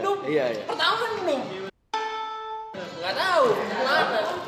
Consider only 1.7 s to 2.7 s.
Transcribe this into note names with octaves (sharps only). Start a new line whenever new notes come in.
A4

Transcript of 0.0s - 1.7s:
Noob. Iya iya. Pertama noob.